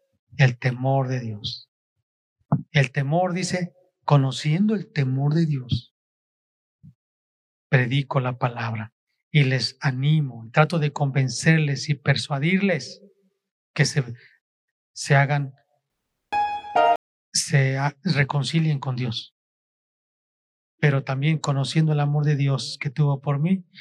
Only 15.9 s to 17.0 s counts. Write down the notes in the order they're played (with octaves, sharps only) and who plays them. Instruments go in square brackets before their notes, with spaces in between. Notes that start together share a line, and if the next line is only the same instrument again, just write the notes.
[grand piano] G#5
[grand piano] D#4 A#4 D#5 [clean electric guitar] F5